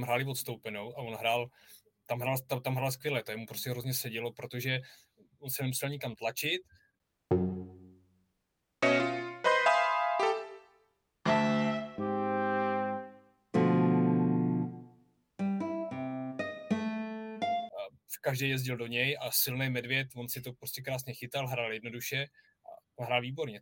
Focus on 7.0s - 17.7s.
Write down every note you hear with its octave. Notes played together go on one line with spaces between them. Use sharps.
F#2
B2 C#4 C#5 D#5 E5 C#7
F4
B4 C5 D#5 B5 C6 G6
E5 F5 G#5 B5 C6 D#6
G4 A4
D2 E5 A5
G#2 C4 G4
B2 D3 F3 A3
G3
E4
C3
D#5
A3
F5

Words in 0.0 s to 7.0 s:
hráli odstoupenou a on hrál, tam hrál, tam, tam hrál skvěle, to mu prostě hrozně sedělo, protože on se nemusel nikam tlačit,